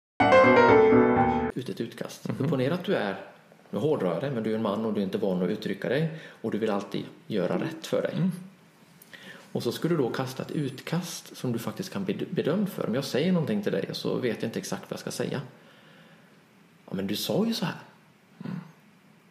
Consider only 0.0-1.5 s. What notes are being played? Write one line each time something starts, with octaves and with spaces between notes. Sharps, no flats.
C2 F#5
C5
B2 C5
A#4
C#2 A4
B2
D#2